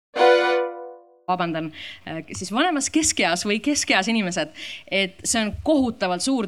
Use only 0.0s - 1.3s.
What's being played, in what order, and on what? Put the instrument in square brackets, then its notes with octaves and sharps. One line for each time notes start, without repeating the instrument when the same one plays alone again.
[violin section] F4 B4 D5 F#5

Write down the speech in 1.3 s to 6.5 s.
vabandan, äh, siis vanemas keskeas või keskeas inimesed. et see on kohutavalt suur